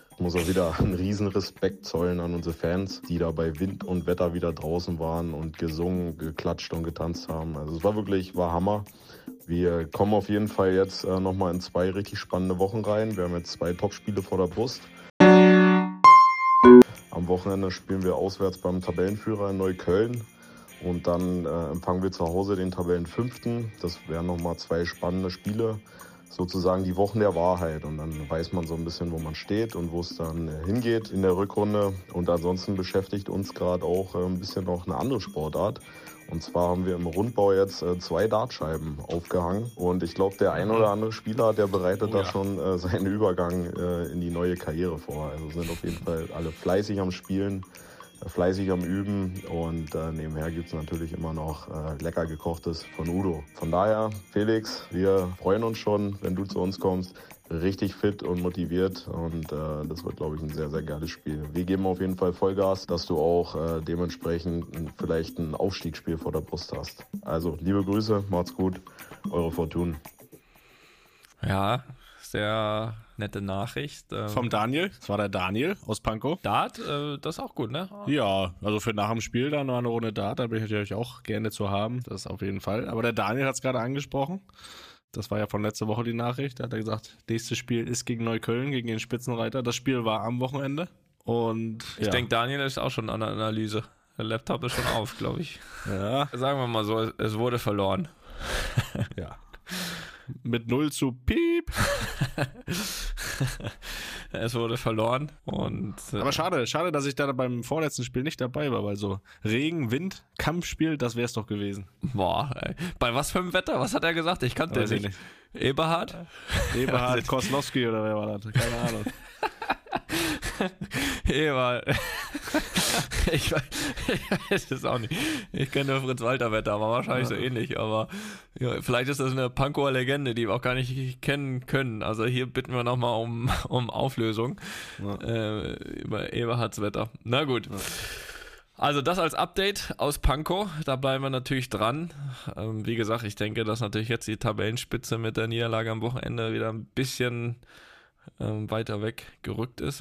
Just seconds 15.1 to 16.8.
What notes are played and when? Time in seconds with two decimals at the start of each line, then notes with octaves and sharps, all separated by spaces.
15.20 F#3 D4
16.04 C6
16.64 B3 F#4